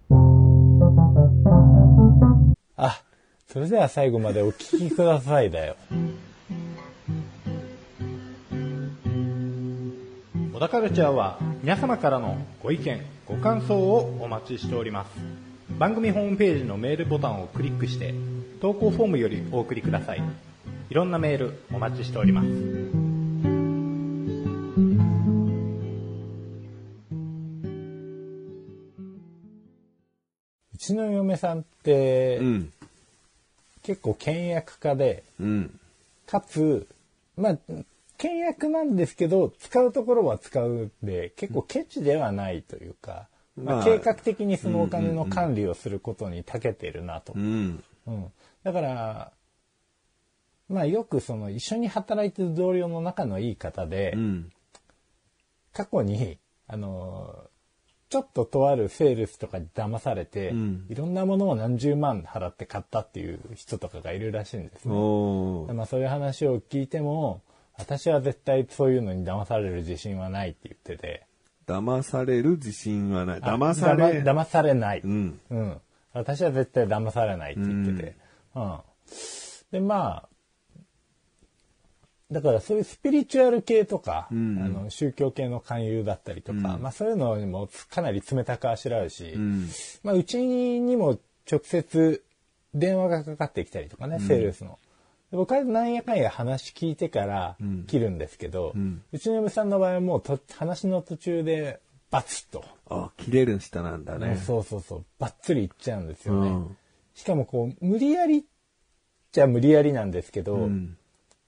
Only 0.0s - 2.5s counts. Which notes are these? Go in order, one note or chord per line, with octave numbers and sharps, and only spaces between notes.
F2 C3
F3
E3
D3
G3
D2 C3 F3
G3
A3
B3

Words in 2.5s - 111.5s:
あ、それでは最後までお聞きくださいだよ。小田カルチャーは皆様からのご意見、ご感想をお待ちしております。番組ホームページのメールボタンをクリックして、投稿フォームよりお送りください。いろんなメールお待ちしております。さんって、うん。結構倹約家で、うん。かつ、まあ、倹約なんですけど、使うところは使うんで、結構ケチではないというか、まあ、まあ計画的にそのお金の管理をすることに長けてるなと。うん。うん。だから、まあよくその一緒に働いてる同僚の仲のいい方で、うん。過去に、あの、ちょっととあるセールスとかに騙されて、うんいろんなものを何十万払って買ったっていう人とかがいるらしいんですね。まあそういう話を聞いても、私は絶対そういうのに騙される自信はないって言ってて。騙される自信はない。あ騙され、騙騙されない。うん。うん。私は絶対騙されないって言ってて。うん。で、まあ、だからそういうスピリチュアル系とか、んあの宗教系の勧誘だったりとか、まあそういうのにもかなり冷たくあしらうし、うん。まあうちにも直接電話がかかってきたりとかね、セールスの。で僕はなんやかんや話聞いてから切るんですけど、うんちの嫁さんの場合はもうと話の途中でバツッと、あ、切れる人なんだね。そうそうそう、ばっつりいっちゃうんですよね。うんしかもこう、無理やりっちゃ無理やりなんですけど、うん。